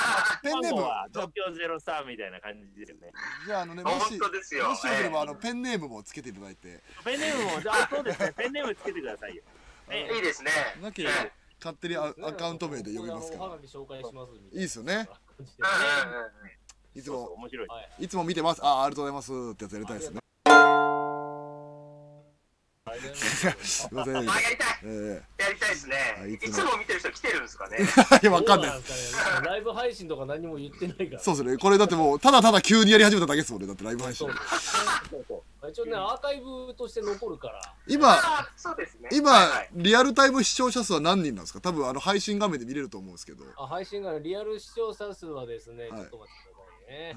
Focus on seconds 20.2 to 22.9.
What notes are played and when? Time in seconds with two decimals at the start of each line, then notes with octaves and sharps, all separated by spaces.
20.46 D3 F5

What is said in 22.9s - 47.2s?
ありがとうございます。すいませんあやりたい。えやりたいですね。はいつも。見てる人来てるんですかね。えいやわかんない。ライブ配信とか何も言ってないから。そうですね。これだってもうただただ急にやり始めただけですもんね。だってライブ配信。そうそうそう一応ね、アーカイブとして残るから。今あそうですね。今、はいはい。リアルタイム視聴者数は何人なんですか？多分あの配信画面で見れると思うんですけど。あ配信がリアル視聴者数はですね、ちょはいっと待ってくださいね。